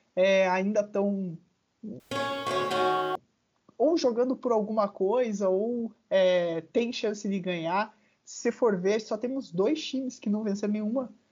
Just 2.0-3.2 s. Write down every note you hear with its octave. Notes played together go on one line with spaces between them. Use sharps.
C#4 C#5
D2 G#2 C#4 C#5
D#3 C#4 F#4